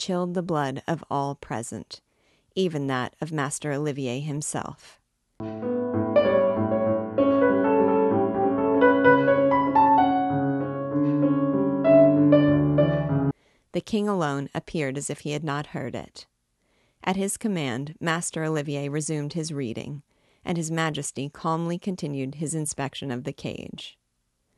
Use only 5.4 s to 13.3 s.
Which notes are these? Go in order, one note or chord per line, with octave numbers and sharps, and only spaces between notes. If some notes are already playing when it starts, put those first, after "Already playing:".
Already playing: A2
B3
A2
D5
G3 C#5
A2
C#5
A2
C#4 C#5
B4
G3
A4
G3
A4
A2 G4
G4
C#4
A4
C#4
B4
C#3 B4
C#5
C#4
B5
C#4
A5
C#4 F#5
C#3
C#4
D3
C#4
G3
D3 E5
D3
D5
D2
E3 D5
C#3